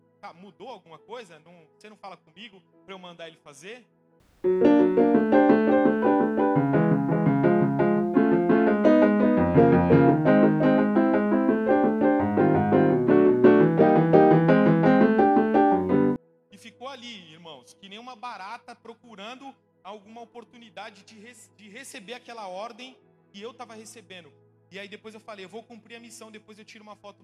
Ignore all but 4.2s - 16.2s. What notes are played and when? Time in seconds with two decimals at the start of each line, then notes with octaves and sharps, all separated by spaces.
4.44 F#3
4.61 A#3 D4
4.79 F#3
4.97 A#3 D4
5.14 A3
5.32 D4 G4 C5
5.49 A3
5.67 D4 G4 C5
5.85 A3
6.02 D4 G4 B4
6.20 A3
6.37 D4 G4 B4
6.55 C#3
6.73 E3 G#3
6.91 C#3
7.08 E3 G#3
7.26 C#3
7.43 F3 G#3
7.61 C#3
7.79 F3 G#3
7.96 F3
8.14 A3 C#4 F4
8.31 F3
8.49 A3 C#4 F4
8.67 G#3
8.84 B3 D#4
9.02 G#3
9.20 B3 D#4
9.37 F2
9.54 C#3 F3 A#3
9.72 F2
9.90 C#3 F3 A#3
10.08 D#3
10.25 G#3 C4 D#4
10.43 D#3
10.60 G#3 C4 D#4
10.78 G#3
10.95 C4 E4
11.13 G#3
11.31 C4 E4
11.49 A3
11.66 D4 G4 C5
11.84 A3
12.01 D4 G4 C5
12.19 G#2
12.37 D#3 G3 C4 F4
12.55 G#2
12.72 D#3 G3 C4 F4
12.89 B2
13.07 F#3 A3 D4 F#4
13.25 B2
13.42 F#3 A3 D4 F#4
13.60 E3
13.78 G3 A#3 D#4 G4
13.95 E3
14.13 G3 A#3 D#4 G4
14.31 E3
14.48 G#3 C4
14.66 E3
14.83 G#3 C4
15.01 A3
15.18 D4 G4
15.36 A3
15.54 D4 G4
15.71 F#2
15.89 D3 G3 B3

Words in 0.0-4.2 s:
tá, mudou alguma coisa? Não, você não fala comigo para eu mandar ele fazer?